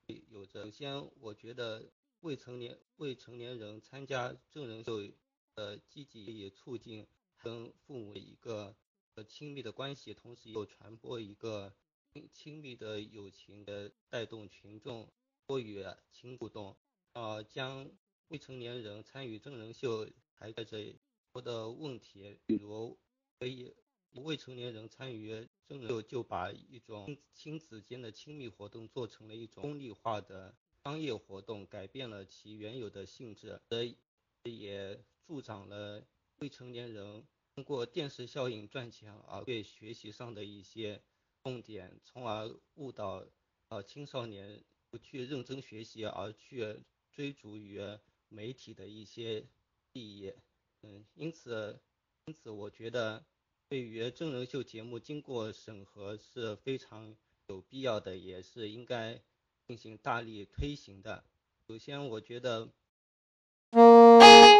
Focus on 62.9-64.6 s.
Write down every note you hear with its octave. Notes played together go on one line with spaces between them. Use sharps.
A#3
G#4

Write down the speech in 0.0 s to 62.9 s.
有着。首先，我觉得未成年未成年人参加真人秀的积极也促进。跟父母一个呃亲密的关系，同时又传播一个亲密的友情的带动群众多与亲互动，呃，将未成年人参与真人秀还带着多的问题，比如可以未成年人参与真人秀就把一种亲子间的亲密活动做成了一种功利化的商业活动，改变了其原有的性质，而也助长了未成年人。通过电视效应赚钱，而对学习上的一些重点，从而误导呃青少年不去认真学习，而去追逐于媒体的一些利益。嗯，因此，因此我觉得对于真人秀节目经过审核是非常有必要的，也是应该进行大力推行的。首先，我觉得